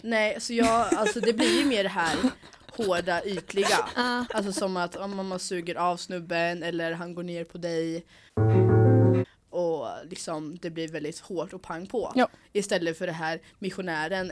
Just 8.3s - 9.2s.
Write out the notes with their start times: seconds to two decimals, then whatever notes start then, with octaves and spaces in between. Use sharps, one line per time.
8.37 A2
8.53 F#3
8.69 A2
8.85 C4
9.02 F#3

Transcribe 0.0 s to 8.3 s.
Nej så jag, alltså det blir ju mer det här hårda ytliga. Alltså som att om man suger av snubben eller han går ner på dig